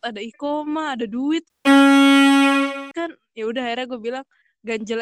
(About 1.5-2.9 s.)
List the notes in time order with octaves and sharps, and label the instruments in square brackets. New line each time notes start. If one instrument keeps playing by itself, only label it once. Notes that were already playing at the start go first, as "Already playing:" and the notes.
[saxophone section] C#4